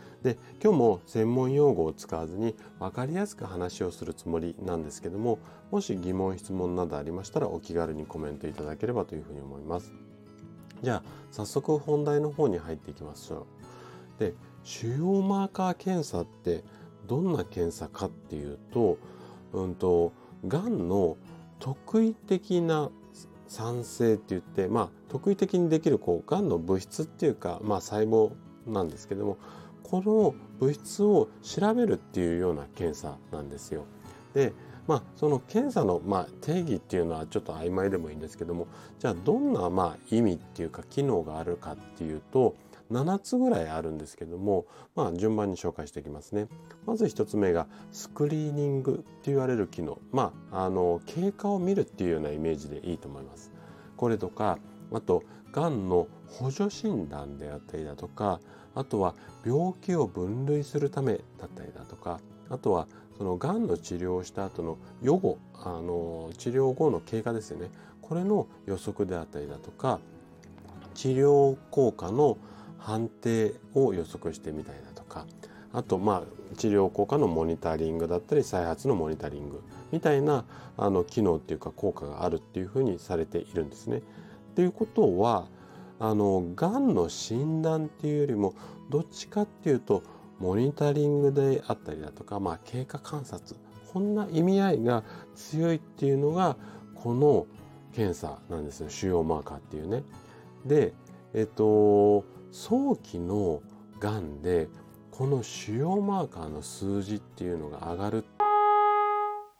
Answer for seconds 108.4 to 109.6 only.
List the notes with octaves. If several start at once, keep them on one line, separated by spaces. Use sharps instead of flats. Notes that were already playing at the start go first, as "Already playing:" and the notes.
Already playing: G#4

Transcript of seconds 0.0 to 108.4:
で今日も専門用語を使わずに分かりやすく話をするつもりなんですけどももし疑問質問などありましたらお気軽にコメントいただければというふうに思います。じゃあ早速本題の方に入っていきましょう。で腫瘍マーカー検査ってどんな検査かっていうとうんとがんの特異的な酸性って言ってまあ特異的にできるこうがんの物質っていうかまあ細胞なんですけどもこの物質を調べるっていうような検査なんですよ。でまあその検査の、まあ、定義っていうのはちょっと曖昧でもいいんですけどもじゃあどんな、まあ、意味っていうか機能があるかっていうと 7つぐらいあるんですけども、まあ、順番に紹介していきますね。まず1つ目がスクリーニングって言われる機能。まあ、あの経過を見るっていうようなイメージでいいと思います。これとかあとがんの補助診断であったりだとかあとは病気を分類するためだったりだとかあとはそのがんの治療をした後の予後あの治療後の経過ですよねこれの予測であったりだとか治療効果の判定を予測してみたりだとかあとまあ治療効果のモニタリングだったり再発のモニタリングみたいなあの機能っていうか効果があるっていうふうにされているんですね。っていうことはあのがんの診断っていうよりもどっちかっていうとモニタリングであったりだとか、まあ、経過観察こんな意味合いが強いっていうのがこの検査なんですよ腫瘍マーカーっていうね。でえっと早期のがんでこの腫瘍マーカーの数字っていうのが上がる